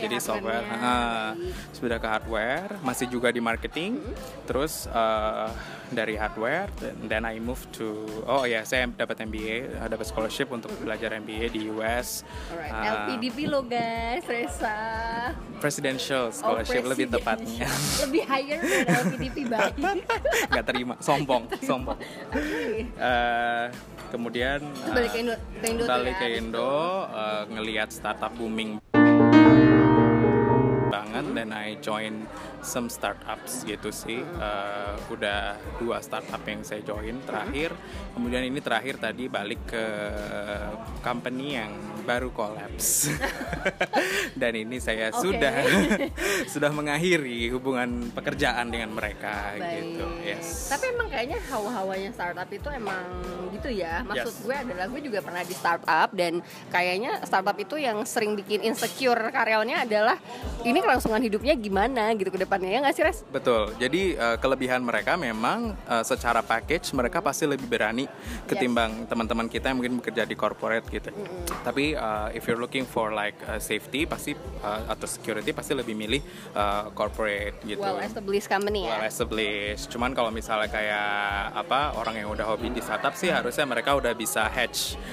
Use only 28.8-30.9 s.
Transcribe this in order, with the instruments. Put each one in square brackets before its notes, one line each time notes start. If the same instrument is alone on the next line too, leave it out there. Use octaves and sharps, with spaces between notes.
[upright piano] A#2 [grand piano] D4
[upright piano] A#2
[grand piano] D#4
[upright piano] C2
A#2
A#2
G#3
C2